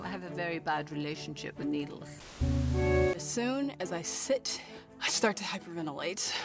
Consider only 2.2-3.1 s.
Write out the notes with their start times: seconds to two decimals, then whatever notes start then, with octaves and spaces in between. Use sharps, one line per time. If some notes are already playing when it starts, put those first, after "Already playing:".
2.41 D#2 C3 B3 C#4
2.74 D2 D4 F#4 C#5